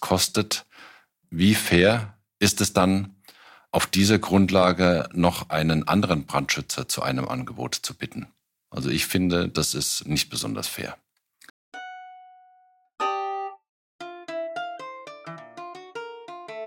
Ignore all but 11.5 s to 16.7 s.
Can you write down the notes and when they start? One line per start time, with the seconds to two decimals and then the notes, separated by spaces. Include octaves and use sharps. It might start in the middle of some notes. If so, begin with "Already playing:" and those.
11.74 F#5
13.00 G4 D5 A5 D#6
14.00 F4
14.28 E4
14.56 F5
14.79 C5
15.07 D5
15.26 E3
15.38 A#2
15.57 F4
15.75 F#4
15.95 A#4
16.28 F4
16.48 A3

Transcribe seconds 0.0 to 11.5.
kostet, wie fair ist es dann, auf dieser Grundlage noch einen anderen Brandschützer zu einem Angebot zu bitten. Also ich finde, das ist nicht besonders fair.